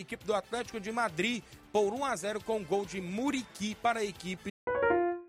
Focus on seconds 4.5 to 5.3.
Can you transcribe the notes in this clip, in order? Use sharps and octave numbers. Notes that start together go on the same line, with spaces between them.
B4
C#5
A#4
F4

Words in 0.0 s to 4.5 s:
equipe do Atlético de Madrid por 1 a 0 com gol de Muriqui para a equipe